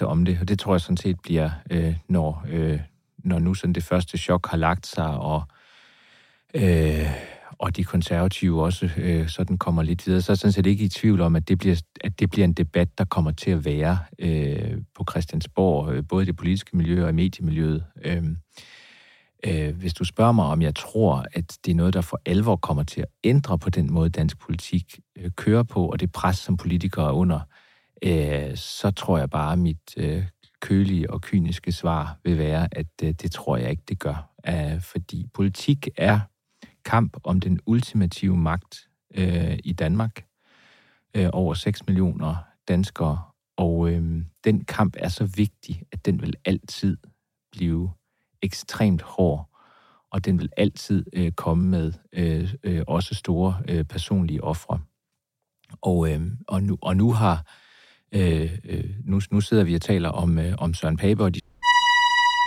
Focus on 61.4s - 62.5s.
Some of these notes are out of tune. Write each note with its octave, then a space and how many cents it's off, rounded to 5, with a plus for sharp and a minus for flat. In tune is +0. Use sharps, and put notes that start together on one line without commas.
B5 -25